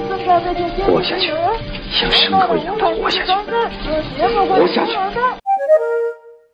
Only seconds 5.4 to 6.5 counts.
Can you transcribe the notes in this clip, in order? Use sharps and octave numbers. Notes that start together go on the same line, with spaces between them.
G5
C#5
D#5
A#4